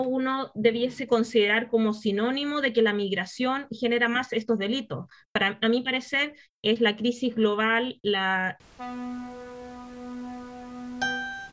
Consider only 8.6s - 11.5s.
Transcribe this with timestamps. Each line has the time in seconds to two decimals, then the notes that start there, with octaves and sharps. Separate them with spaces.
8.79 B3
11.02 G5